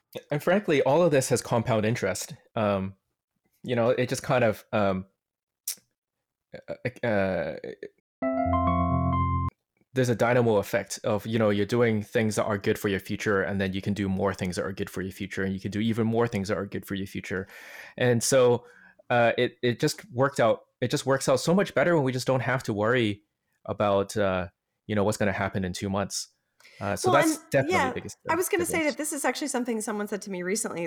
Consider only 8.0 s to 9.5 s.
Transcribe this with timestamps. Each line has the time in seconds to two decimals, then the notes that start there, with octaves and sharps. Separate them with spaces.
8.22 C4 E5
8.37 F5
8.45 F2
8.53 C6
8.67 F3 C#6
8.90 C3
9.13 F2 C6